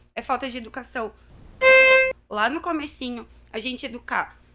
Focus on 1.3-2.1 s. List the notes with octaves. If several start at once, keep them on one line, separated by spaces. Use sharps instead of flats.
C5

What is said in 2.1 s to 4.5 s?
lá no comecinho, a gente educar